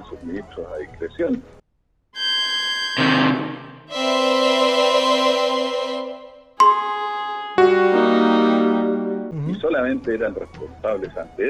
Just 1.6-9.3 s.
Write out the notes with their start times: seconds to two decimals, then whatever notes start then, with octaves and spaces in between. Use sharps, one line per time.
2.17 C6 G6 G#6
2.98 C3 D#3
3.92 C4 B4 D5 E5 C6
6.60 G#4 C6
7.58 G3 F#4
7.92 A#3 D#4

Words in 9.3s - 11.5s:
y solamente eran responsables ante